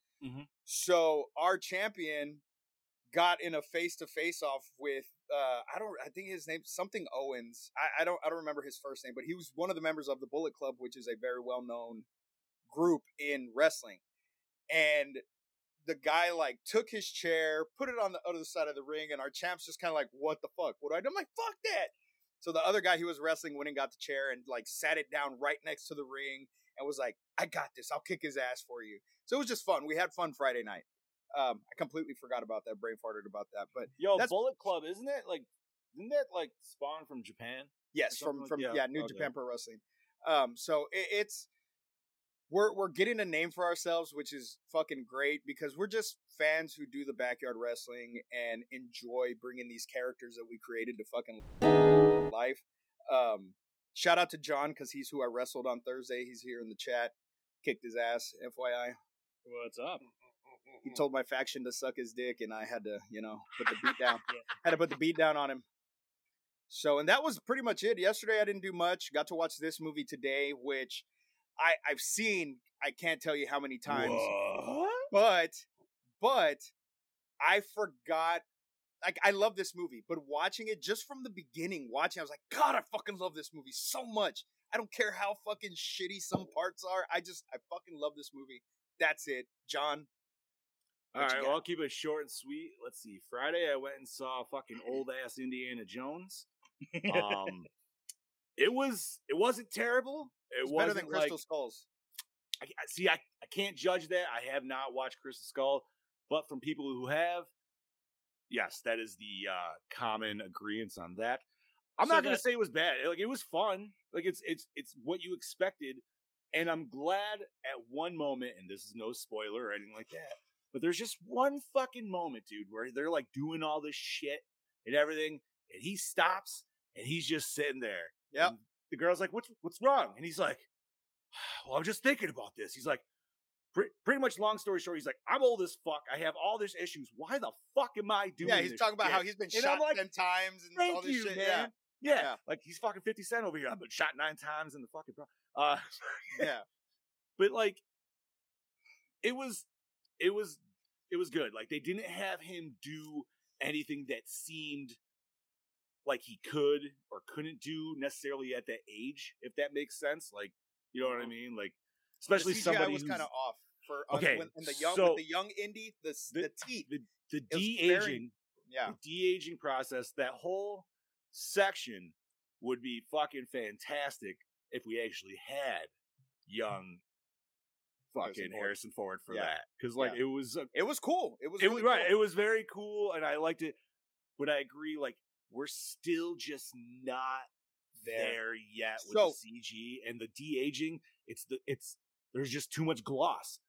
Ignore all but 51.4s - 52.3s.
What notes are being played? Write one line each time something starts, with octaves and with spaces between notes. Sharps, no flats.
D#3 B3 D4 D#4 G#4 E5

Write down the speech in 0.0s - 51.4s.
Mhm. So our champion got in a face to face off with uh I don't I think his name something Owens. I, I don't I don't remember his first name, but he was one of the members of the Bullet Club, which is a very well known group in wrestling. And the guy like took his chair, put it on the other side of the ring, and our champ's just kind of like, "What the fuck? What do I do?" I'm like, "Fuck that!" So the other guy he was wrestling went and got the chair and like sat it down right next to the ring and was like, "I got this. I'll kick his ass for you." So it was just fun. We had fun Friday night. Um, I completely forgot about that. Brain farted about that, but Yo, Bullet Club, isn't it like? Didn't that like spawn from Japan? Yes, something from like- from yeah, yeah, New okay. Japan Pro Wrestling. Um, so it, it's we're we're getting a name for ourselves, which is fucking great because we're just fans who do the backyard wrestling and enjoy bringing these characters that we created to fucking